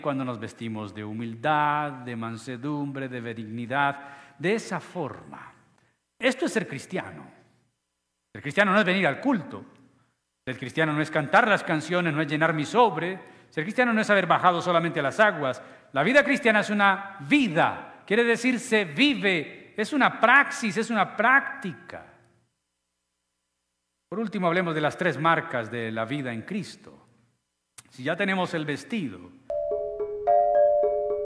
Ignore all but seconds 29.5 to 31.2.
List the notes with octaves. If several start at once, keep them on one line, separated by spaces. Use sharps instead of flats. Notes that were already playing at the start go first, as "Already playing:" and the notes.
Already playing: D5 E5
G#4
G#4
D5 F5
D5
G#4
G#4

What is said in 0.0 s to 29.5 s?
cuando nos vestimos de humildad, de mansedumbre, de benignidad, de esa forma. Esto es ser cristiano. El cristiano no es venir al culto. El cristiano no es cantar las canciones, no es llenar mi sobre. Ser cristiano no es haber bajado solamente a las aguas. La vida cristiana es una vida. Quiere decir se vive. Es una praxis, es una práctica. Por último, hablemos de las tres marcas de la vida en Cristo. Si ya tenemos el vestido,